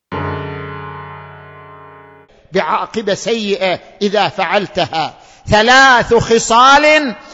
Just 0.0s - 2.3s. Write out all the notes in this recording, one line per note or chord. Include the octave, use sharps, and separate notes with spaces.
F#2 D3 G#3 A#4 A5